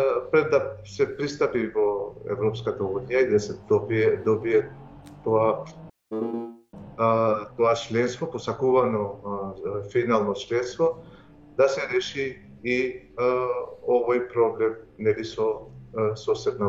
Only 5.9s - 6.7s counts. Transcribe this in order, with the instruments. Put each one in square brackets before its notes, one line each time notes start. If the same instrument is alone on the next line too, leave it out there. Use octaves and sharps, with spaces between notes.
[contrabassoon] A2
A#2
A#2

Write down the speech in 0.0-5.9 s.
пред да се пристапи во Европската унија и да се добие, добие тоа